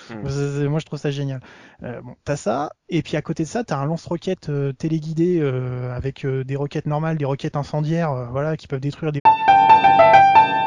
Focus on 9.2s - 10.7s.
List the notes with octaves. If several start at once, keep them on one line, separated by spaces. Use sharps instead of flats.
A5
G5
A5
G5
E5
G5
A5